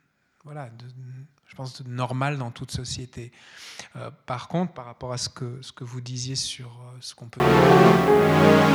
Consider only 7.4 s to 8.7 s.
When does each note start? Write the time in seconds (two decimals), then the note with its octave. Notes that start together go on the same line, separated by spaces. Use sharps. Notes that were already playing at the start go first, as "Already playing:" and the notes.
Already playing: D#2 C#3 F3 A3 F#4
7.62 G4
7.70 F#4
7.77 G4
8.07 F#2 D#3 G#3 C#4 G#4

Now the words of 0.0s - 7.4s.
voilà, je pense, de normal dans toute société. par contre, par rapport à ce que, ce que vous disiez sur ce qu'on peut